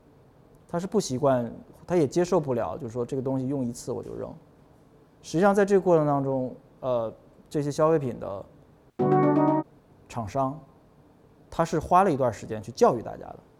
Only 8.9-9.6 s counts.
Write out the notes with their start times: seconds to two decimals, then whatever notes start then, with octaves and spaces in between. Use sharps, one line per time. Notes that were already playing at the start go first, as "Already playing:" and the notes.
8.99 D3 G3 B3 F#4
9.12 F#4
9.23 D4
9.36 D#4
9.48 D#4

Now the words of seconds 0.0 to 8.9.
他是不习惯，他也接受不了，就是说这个东西用一次我就扔。实际上，在这个过程当中，呃，这些消费品的